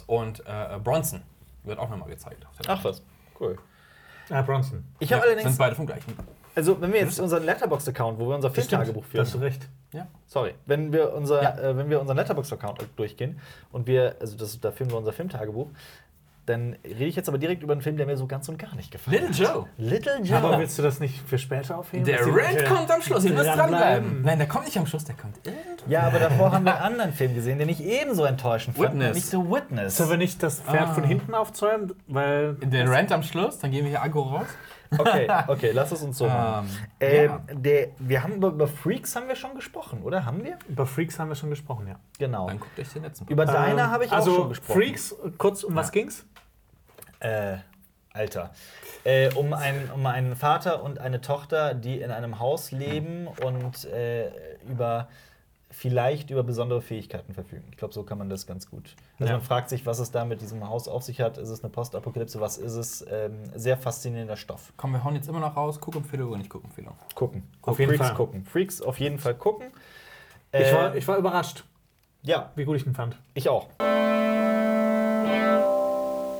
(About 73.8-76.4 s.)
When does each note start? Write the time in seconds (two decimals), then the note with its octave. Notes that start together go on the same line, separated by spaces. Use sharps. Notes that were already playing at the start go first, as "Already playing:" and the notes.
Already playing: G3 A3 C4 E4 B4
74.35 G3 C4 E4 B4
75.26 E3 G3 A3 C4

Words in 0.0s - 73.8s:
Und äh, Bronson wird auch noch mal gezeigt. auf der Ach was, cool. Ah, Bronson. Ich habe Ja, allerdings, Sind beide vom gleichen. Also wenn wir jetzt unseren Letterboxd-Account, wo wir unser. Filmtagebuch führen, hast du recht. Ja. Sorry, wenn wir unser, Ja. äh, wenn wir unseren Letterboxd-Account durchgehen und wir, also das, da filmen wir unser Filmtagebuch, dann rede ich jetzt aber direkt über einen Film, der mir so ganz und gar nicht gefallen Little Joe. Little Joe. Aber willst du das nicht für später aufheben? Der Rant kommt am Schluss. Ihr müsst dranbleiben? Nein, der kommt nicht am Schluss, der kommt irgendwann. ja, aber davor haben wir einen anderen Film gesehen, den ich ebenso enttäuschend fand. Witness. Nicht so Witness. Sollen wir nicht das Pferd Ah. von hinten aufzäumen? Weil. Der Rant am Schluss, dann gehen wir hier Agro raus. Okay, okay, lass es uns so machen. Ähm, Ähm, ja. der, wir haben über, über Freaks haben wir schon gesprochen, oder? Haben wir? Über Freaks haben wir schon gesprochen, ja. Genau. Dann guckt euch den letzten Über deiner Ähm, habe ich also auch schon gesprochen. Freaks, kurz, um was ging's? Äh, Alter. Äh, um, einen, um einen Vater und eine Tochter, die in einem Haus leben und äh, über vielleicht über besondere Fähigkeiten verfügen. Ich glaube, so kann man das ganz gut. Also Ja. man fragt sich, was es da mit diesem Haus auf sich hat. Ist es eine Postapokalypse? Was ist es? Ähm, sehr faszinierender Stoff. Komm, wir hauen jetzt immer noch raus. Guckempfehlung oder nicht Guckempfehlung? Gucken. Auf jeden Freaks Fall. gucken. Freaks auf jeden Fall gucken. Ich, Äh, war, ich war überrascht, ja, wie gut ich ihn fand. ich auch.